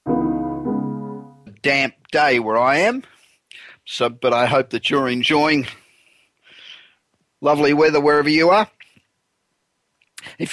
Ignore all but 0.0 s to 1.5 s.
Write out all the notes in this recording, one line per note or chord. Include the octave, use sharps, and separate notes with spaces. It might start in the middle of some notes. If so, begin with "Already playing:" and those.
C#2 C#3 E3 B3 D#4
D#4
C#3 G#3 B3